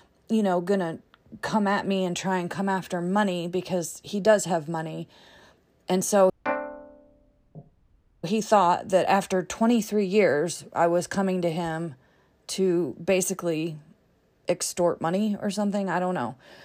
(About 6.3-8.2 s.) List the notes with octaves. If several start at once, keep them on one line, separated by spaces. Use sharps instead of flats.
A3 C4 D4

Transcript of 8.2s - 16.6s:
he thought that after 23 years, I was coming to him to basically extort money or something. I don't know.